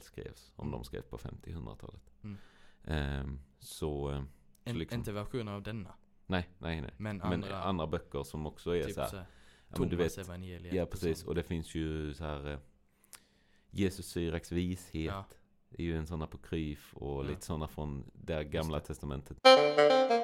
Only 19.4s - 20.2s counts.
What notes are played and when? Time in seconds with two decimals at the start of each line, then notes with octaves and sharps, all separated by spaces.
19.45 C4
19.56 D3
19.77 D3
19.89 C4
20.09 A#3